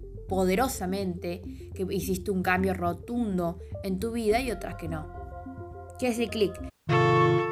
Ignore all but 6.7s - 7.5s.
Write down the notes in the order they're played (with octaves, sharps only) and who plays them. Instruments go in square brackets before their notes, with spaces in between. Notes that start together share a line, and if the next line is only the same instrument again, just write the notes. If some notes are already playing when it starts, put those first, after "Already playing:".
[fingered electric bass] C3 D#3 [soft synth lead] F4 [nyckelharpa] A4 [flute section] C#6